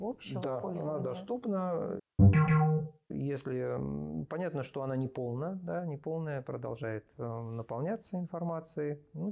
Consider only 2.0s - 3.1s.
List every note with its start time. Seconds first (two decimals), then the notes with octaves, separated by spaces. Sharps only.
2.19 G2
2.33 D#3
2.48 D#3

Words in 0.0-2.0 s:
общего да, пользования? она доступна.